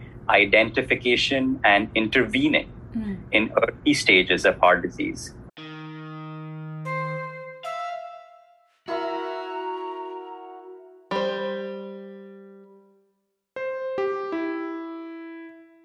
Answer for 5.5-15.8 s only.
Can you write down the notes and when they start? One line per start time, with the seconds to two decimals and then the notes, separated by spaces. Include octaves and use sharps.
5.58 D#3
6.85 C5
7.64 E5 F5
8.88 E4 F#4 A#4 E5 A#5
11.11 G3 C5
13.56 C5
13.98 G4
14.32 E4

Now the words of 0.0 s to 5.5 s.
identification and intervening mm. in early stages of heart disease